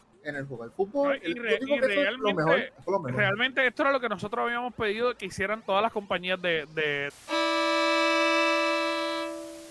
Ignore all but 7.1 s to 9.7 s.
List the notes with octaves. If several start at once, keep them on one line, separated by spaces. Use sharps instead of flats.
E4 D5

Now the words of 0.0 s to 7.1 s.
en el juego del fútbol. No, y re- lo realmente- mejor, eso es lo mejor. Realmente esto era lo que nosotros habíamos pedido que hicieran todas las compañías de, de-